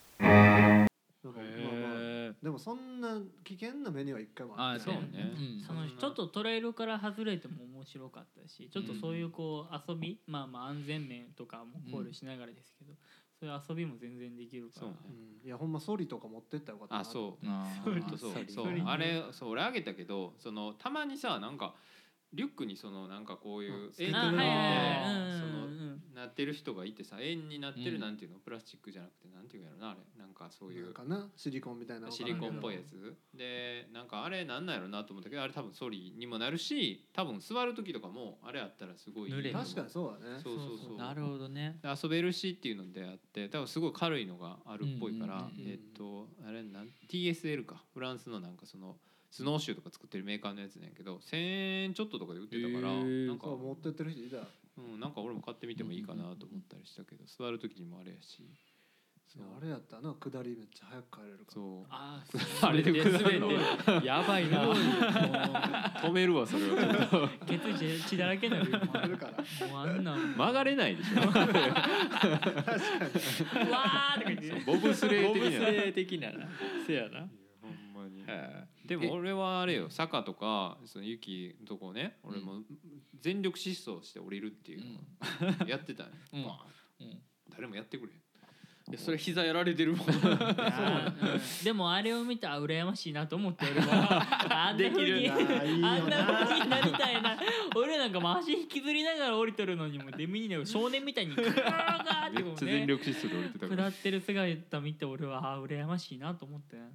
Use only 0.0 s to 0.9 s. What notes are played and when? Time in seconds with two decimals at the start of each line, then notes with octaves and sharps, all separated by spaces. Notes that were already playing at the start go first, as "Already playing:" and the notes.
0.23 G#2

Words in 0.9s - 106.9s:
なんかへまあまあーでもそんな危険な目には一回もああってそうね。うんそのちょっとトレイルから外れても面白かったしちょっとそういうこう遊び、まあまあ安全面とかも考慮しながらですけど、そういう遊びも全然できるから。ね。うん。いやほんまソリとか持ってったらよかった。なあそう。あーそう。そうそそううあれそう。俺あげたけどそのたまにさなんかリュックにそのなんかこういううん。円あはいはいはいそのうんうんうん。なってる人がいてさ円になってうんるなんていうのプラスチックじゃなくてなんていうんやろなあれ。なんかそういうかなシリコンみたいなのシリコンっぽいやつ。でなんかあれなんなんやろなと思ったけどあれ多分ソリにもなるし多分座る時とかもあれあったらすごい確かにそうだね。そうそうそう。なるほどね。で遊べるしっていうのであって多分すごい軽いのがあるっぽいから、えっとあれなん TSL か。フランスのなんかその スノーシューとか作ってるメーカーのやつなんやけど1,000円ちょっととかで売ってたから、なんかそう持ってってる人いた。うん、なんか俺も買ってみてもいいかなと思ったりしたけど座る時にもあれやし。そう。あれやったらな下りめっちゃ早く帰れるから。そう。ああれで下る。のやばいな。止めるわそれはちょっと血血だらけになるよもあるからうあんなん曲がれないでしょうわーとか言ってボブスレーボブ的なー的ななせやなまにはでも俺はあれよ坂とかその雪のとこね俺も全力疾走して降りるっていうのをやってたん。よ、う誰もやってくれへんやそれ膝やられてるもん。でもあれを見てあ羨ましいなと思って俺はあんなふうにできるな。あいいよな。あんなふうになりたいな。俺なんかもう足引きずりながら降りてるのにもデミニね少年みたいにガーガーってめっちゃ全力疾走で降りてたから。下ってる姿見て俺はあ羨ましいなと思って。